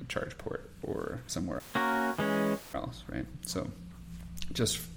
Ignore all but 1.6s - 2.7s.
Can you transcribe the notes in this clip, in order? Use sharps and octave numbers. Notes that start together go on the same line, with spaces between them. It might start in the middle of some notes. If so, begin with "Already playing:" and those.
A#3 C#4 F#4 A#4
E3 G#3 C#4